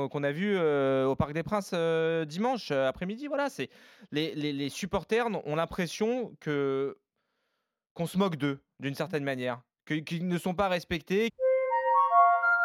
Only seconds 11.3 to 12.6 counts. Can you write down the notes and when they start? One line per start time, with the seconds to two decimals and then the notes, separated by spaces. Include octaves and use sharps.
11.40 C5
11.70 A#5
11.94 C#6
12.10 F5
12.42 F6